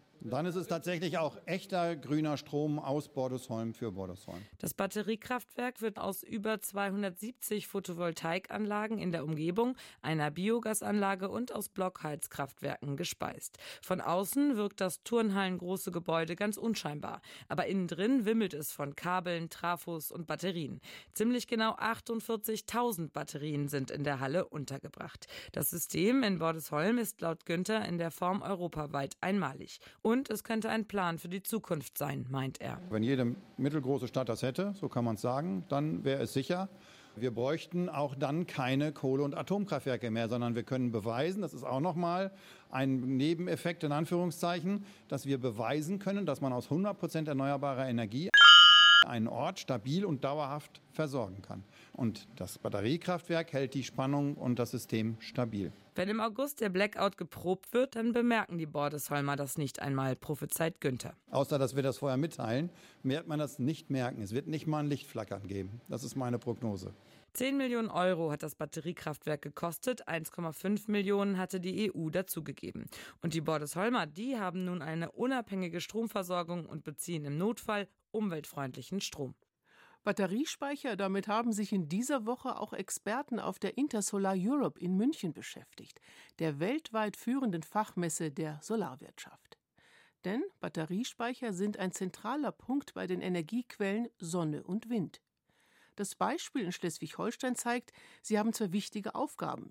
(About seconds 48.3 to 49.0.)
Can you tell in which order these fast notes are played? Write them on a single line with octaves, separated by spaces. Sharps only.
G#6 G7 F6 D#6 F#7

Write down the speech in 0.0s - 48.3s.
dann ist es tatsächlich auch echter grüner Strom aus Bordesholm für Bordesholm. Das Batteriekraftwerk wird aus über 270 Photovoltaikanlagen in der Umgebung, einer Biogasanlage und aus Blockheizkraftwerken gespeist. Von außen wirkt das turnhallengroße Gebäude ganz unscheinbar, aber innen drin wimmelt es von Kabeln, Trafos und Batterien. Ziemlich genau 48.000 Batterien sind in der Halle untergebracht. Das System in Bordesholm ist laut Günther in der Form europaweit einmalig. Und es könnte ein Plan für die Zukunft sein, meint er. Wenn jede mittelgroße Stadt das hätte, so kann man es sagen, dann wäre es sicher. Wir bräuchten auch dann keine Kohle- und Atomkraftwerke mehr, sondern wir können beweisen, das ist auch nochmal ein Nebeneffekt in Anführungszeichen, dass wir beweisen können, dass man aus 100 Prozent erneuerbarer Energie